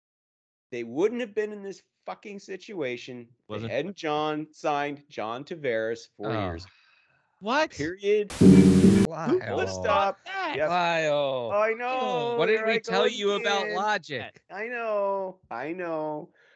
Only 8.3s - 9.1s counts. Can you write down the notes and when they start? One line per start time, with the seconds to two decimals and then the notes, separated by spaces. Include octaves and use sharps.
8.41 F#2 D3 G3
8.82 A2 G3